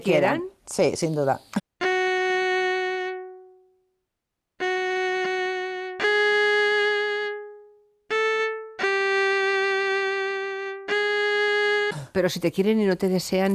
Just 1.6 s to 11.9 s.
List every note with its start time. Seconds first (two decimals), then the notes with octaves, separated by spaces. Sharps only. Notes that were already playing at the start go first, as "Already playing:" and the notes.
1.81 F#4
4.60 F#4
6.00 G#4
8.10 A4
8.79 G4
10.88 G#4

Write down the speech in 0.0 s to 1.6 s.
te quieran? Sí, sin duda.